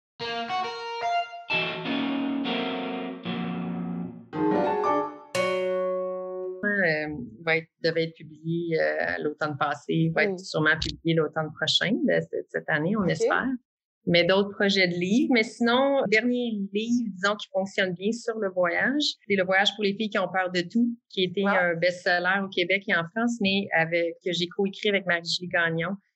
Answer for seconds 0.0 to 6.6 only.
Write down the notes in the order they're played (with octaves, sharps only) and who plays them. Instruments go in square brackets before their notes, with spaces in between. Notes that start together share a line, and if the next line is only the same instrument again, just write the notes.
[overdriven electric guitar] A#3
F#4
A#4
F5
[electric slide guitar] E3 G#3 A3 F#4 D#5 A5
A#3 C#4 D#4 F4
F#3 A3 A#3 C4 A#4
F2 A#2 F#3
[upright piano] D#3 F3 G#3
F#3 G3 B3 D4 F4
F#4 G#4 A5
D3 G#4 A4 D5 D6
[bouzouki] F#3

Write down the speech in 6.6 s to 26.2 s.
Hein, euh, va être, devait être publié euh, l'automne passé, va être sûrement publié l'automne prochain de cette, année, on espère. Mais d'autres projets de livres. Mais sinon, dernier livre, disons, qui fonctionne bien sur le voyage, c'est Le voyage pour les filles qui ont peur de tout, qui était un best-seller au Québec et en France, mais avec que j'ai coécrit avec Marie-Julie Gagnon.